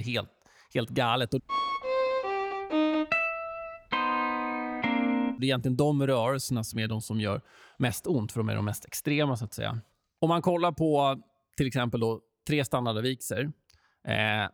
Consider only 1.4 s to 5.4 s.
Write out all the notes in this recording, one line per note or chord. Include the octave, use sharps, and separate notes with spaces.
C#6
C5
G4
D#4
E5
B3 D#4 C5 C6
A#3 C4 D4 A#4 F5